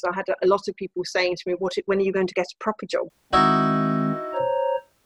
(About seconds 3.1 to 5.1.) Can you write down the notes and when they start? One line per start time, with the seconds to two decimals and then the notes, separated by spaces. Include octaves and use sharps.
3.33 D#3 G#3 C4 D#4 E4 F#4
4.34 C5 C#5 A#5